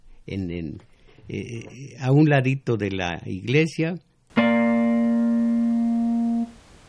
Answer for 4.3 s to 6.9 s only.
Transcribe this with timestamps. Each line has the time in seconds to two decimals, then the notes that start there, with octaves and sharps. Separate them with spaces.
4.38 A#3 D5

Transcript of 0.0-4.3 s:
en, en eh, a un ladito de la iglesia,